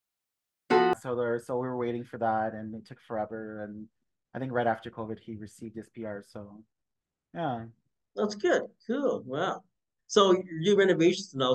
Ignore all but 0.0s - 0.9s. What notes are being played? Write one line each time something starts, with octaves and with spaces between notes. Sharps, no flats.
F3 B3 F#4 A4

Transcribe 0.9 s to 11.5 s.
So there, so we were waiting for that, and it took forever. And I think right after COVID, he received his PR. So, yeah. That's good. Cool. Wow. So you do renovations now.